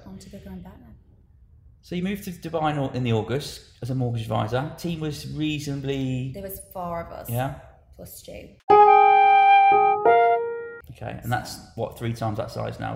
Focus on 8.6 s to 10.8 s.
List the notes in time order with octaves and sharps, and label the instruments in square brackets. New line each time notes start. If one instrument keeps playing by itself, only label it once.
[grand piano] G#4 [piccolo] G5
[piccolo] G#5
G5
[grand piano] G#4
[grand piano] A#4 [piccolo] F5